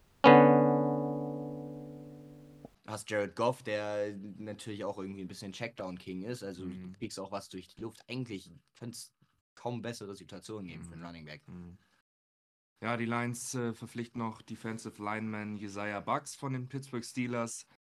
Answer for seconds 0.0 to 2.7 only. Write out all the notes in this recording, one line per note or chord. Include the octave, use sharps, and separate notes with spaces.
D3 B3 C#4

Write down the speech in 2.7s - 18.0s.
Du hast Jared Goff, der natürlich auch irgendwie ein bisschen Checkdown-King ist, also Mhm. du kriegst auch was durch die Luft. Eigentlich könnte es kaum bessere Situationen geben für einen Mhm. Running Back. Mhm. Ja, die Lions äh, verpflichten noch Defensive Lineman Josiah Bucks von den Pittsburgh Steelers.